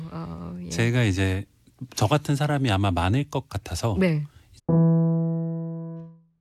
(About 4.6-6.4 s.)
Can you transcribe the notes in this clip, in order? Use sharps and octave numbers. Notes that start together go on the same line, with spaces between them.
E3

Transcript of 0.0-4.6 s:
아, 예. 제가 이제 저 같은 사람이 아마 많을 것 같아서 네.